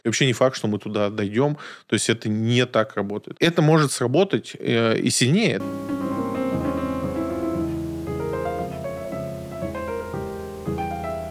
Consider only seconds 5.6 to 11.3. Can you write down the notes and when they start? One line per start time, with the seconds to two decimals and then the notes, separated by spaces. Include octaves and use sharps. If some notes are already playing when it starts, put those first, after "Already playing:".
Already playing: G#2 E3 G3 C#4
5.89 C#4
6.00 G#2 E3 G3 C4
6.11 C4
6.17 A#3
6.35 C4
6.51 E2 E3 G#3
6.61 C4
6.65 C#4
6.77 C4
7.03 E2 E3 G#3 C4
7.16 E4
7.29 F4
7.42 E4
7.55 E2 C#3 E3 G#3
8.07 E2 C#3 E3 G#3 G#4
8.20 A#4
8.33 C5
8.45 F5
8.58 F2 C#3 F3 G#3 F5
8.71 E5
8.84 C#5
8.97 E5
9.05 C#5
9.10 F2 C#3 F3 G#3 E5
9.52 E5
9.62 E2 E3 G#3 C#5
9.75 C5
9.88 A#4
10.00 A#4
10.13 E2 E3 G#3 G4
10.65 E2 E3 G3 G#4
10.78 G5
10.91 F5
11.04 E5